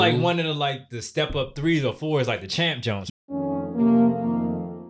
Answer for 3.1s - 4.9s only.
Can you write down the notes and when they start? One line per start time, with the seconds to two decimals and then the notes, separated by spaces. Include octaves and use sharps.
3.30 F2 D#3 A3 C#4
3.75 F2 C3 F3 A3 A#3
4.20 F2 D#3 A3 A#3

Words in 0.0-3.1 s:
like one of the like the step up threes or fours, like the champ jumps,